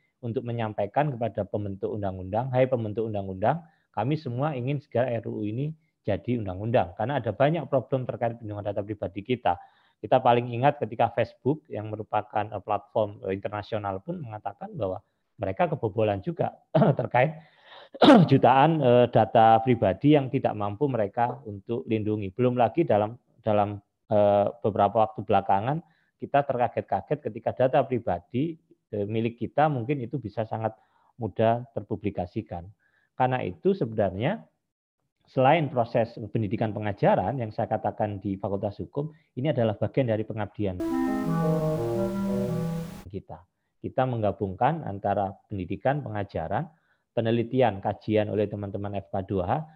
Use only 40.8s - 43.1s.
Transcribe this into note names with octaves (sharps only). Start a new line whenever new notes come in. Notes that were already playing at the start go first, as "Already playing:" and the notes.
Already playing: E4
C4
G#3
E3
D#3
D#3
A#2
G3
G3
B2
E3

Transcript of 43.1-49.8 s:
kita. Kita menggabungkan antara pendidikan, pengajaran, penelitian, kajian oleh teman-teman FK2H,